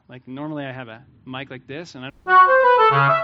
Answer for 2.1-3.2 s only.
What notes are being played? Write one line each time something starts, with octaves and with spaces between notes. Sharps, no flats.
F#4
C5
B4
A4
C#3
E5